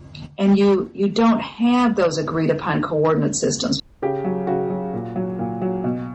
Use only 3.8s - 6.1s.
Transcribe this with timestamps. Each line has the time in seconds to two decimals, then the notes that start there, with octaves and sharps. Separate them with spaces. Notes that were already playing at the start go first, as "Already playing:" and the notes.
4.02 C#3 G4
4.24 F#3
4.47 C#3 F#4
4.70 F#3
4.94 A#2
5.16 F#3
5.39 A#2
5.62 F#3
5.84 B2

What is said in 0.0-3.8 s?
and you you don't have those agreed upon coordinate systems.